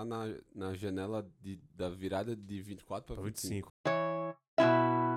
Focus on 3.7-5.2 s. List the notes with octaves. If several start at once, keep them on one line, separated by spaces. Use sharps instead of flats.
E3 C#5
B2 C#4 E4 E5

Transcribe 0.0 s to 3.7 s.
na, na janela de, da virada de 24 para Pra 25.